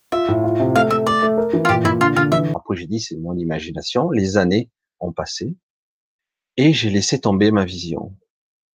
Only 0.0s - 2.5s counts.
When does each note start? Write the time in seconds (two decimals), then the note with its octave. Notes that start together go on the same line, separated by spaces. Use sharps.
0.12 F4 E5
0.28 A2
0.44 F4
0.59 C3
0.75 A3 F5
0.90 A3 E5
1.06 A3 D5
1.22 A3
1.37 A#4
1.53 E3
1.65 F4
1.69 A#2 G4
1.84 A#2 E4
2.01 D3 F4
2.16 D3 F4
2.32 E3 E5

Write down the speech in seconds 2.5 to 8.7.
Après, j'ai dit, c'est mon imagination. Les années ont passé et j'ai laissé tomber ma vision.